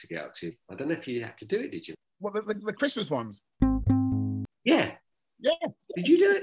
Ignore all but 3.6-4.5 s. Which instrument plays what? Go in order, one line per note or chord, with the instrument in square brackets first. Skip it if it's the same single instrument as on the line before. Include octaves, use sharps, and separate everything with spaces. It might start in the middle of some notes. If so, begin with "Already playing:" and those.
[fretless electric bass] G#1 C4
G#2 C4
G#2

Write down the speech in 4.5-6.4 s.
Yeah, yeah. Did you do it?